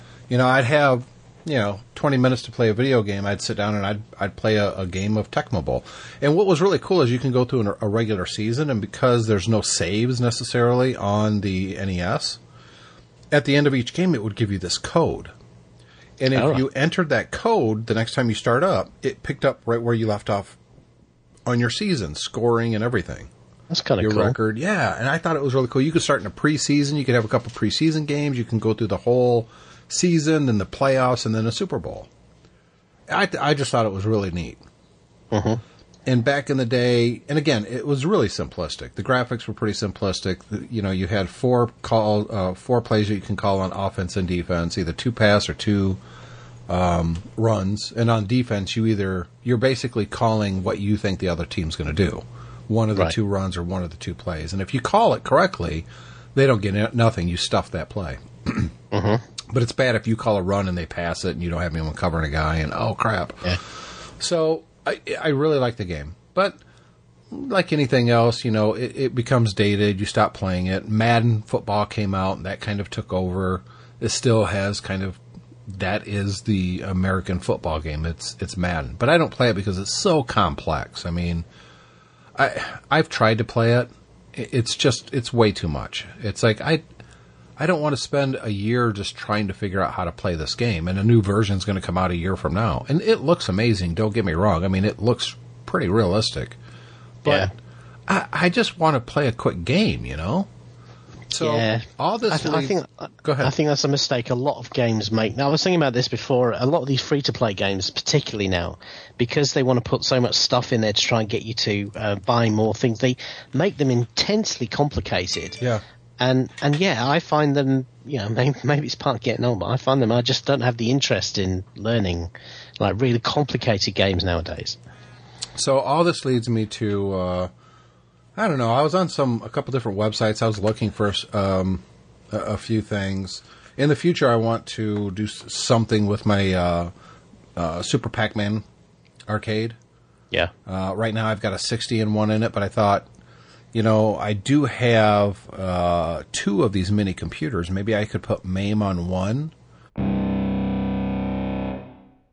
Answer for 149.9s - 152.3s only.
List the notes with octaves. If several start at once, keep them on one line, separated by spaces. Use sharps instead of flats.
C2 G2 C3